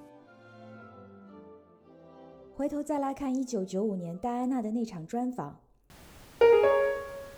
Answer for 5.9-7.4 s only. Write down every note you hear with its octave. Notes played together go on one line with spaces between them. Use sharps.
A#4
G#4
C#5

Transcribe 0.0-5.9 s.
回头再来看1995年戴安娜的那场专访，